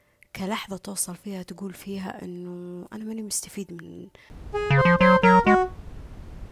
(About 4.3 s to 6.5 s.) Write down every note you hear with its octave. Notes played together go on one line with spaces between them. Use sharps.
G#4
C#3
C5
F3
F#3 C5
F#3 A#4
G#3 F#4